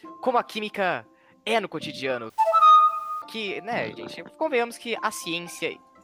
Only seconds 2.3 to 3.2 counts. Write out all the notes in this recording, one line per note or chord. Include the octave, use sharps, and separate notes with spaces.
A5
E5
E6
D#6